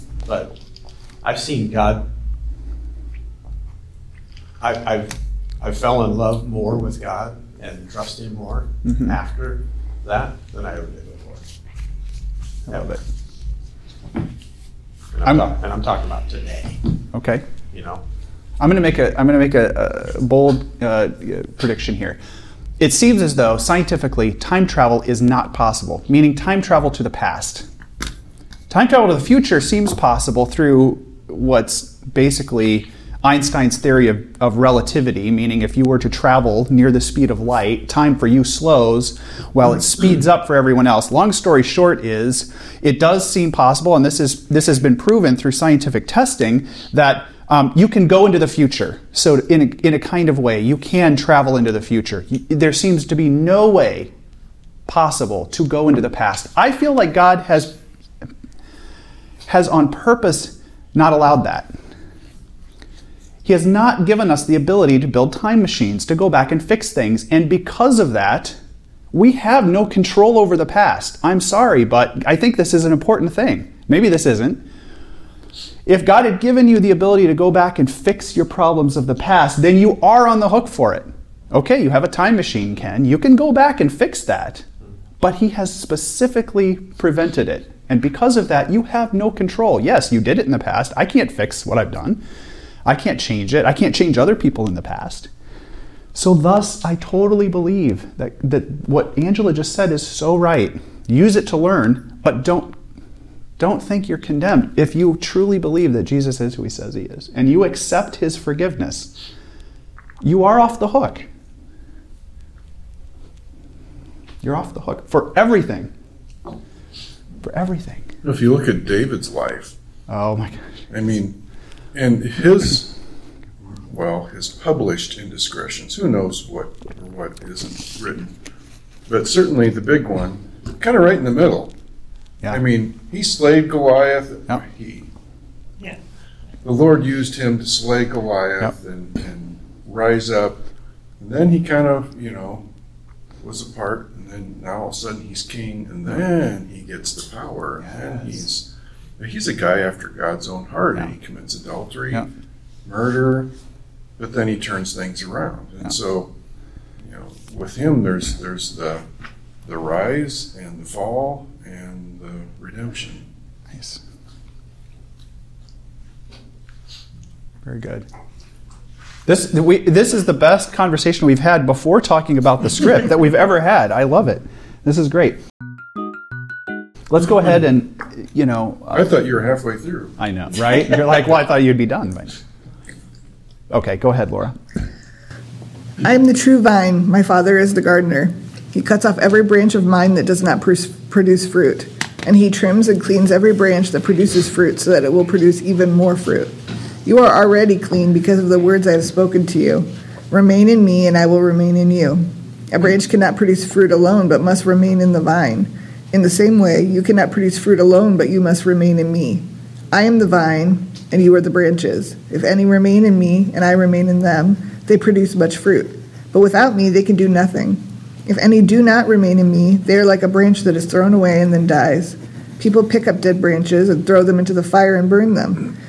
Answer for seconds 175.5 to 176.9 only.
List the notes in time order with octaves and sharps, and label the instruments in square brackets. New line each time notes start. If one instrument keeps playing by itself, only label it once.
[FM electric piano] B2 [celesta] F#6
[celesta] F6
[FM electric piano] G#3 D#4 F#4 [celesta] D#6
[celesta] F6
[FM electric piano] B2 [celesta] F#6
[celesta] F#6
[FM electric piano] G#3 D#4 F#4 [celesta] F#6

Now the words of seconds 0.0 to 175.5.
but I've seen God. I, I've I fell in love more with God and trust Him more Mhm. after that than I ever did before. I love it. And I'm, I'm- talk- and I'm talking about today. Okay. You know, I'm going to make a I'm going to make a, a bold uh, prediction here. It seems as though scientifically time travel is not possible, meaning time travel to the past. Time travel to the future seems possible through what's basically Einstein's theory of, of relativity, meaning if you were to travel near the speed of light, time for you slows while it speeds up for everyone else. Long story short is it does seem possible, and this is this has been proven through scientific testing, that um, you can go into the future. So in a, in a kind of way, you can travel into the future. There seems to be no way possible to go into the past. I feel like God has has on purpose not allowed that. He has not given us the ability to build time machines, to go back and fix things. And because of that, we have no control over the past. I'm sorry, but I think this is an important thing. Maybe this isn't. If God had given you the ability to go back and fix your problems of the past, then you are on the hook for it. Okay, you have a time machine, Ken. You can go back and fix that. But He has specifically prevented it. And because of that, you have no control. Yes, you did it in the past. I can't fix what I've done. I can't change it. I can't change other people in the past. So, thus, I totally believe that, that what Angela just said is so right. Use it to learn, but don't, don't think you're condemned. If you truly believe that Jesus is who he says he is, and you accept his forgiveness, you are off the hook. You're off the hook for everything. For everything. If you look at David's life, oh my gosh. I mean, and his, well, his published indiscretions, who knows what or what isn't written, but certainly the big one, kind of right in the middle. Yeah. I mean, he slayed Goliath. Yep. He, Yeah. the Lord used him to slay Goliath and, and rise up. And then he kind of, you know, was apart. And then now all of a sudden he's king. And then he gets the power. And he's he's a guy after God's own heart. Yeah. He commits adultery, Yeah. murder, but then he turns things around. And Yeah. so, you know, with him, there's there's the the rise and the fall and the redemption. Nice. Very good. This, we, this is the best conversation we've had before talking about the script that we've ever had. I love it. This is great.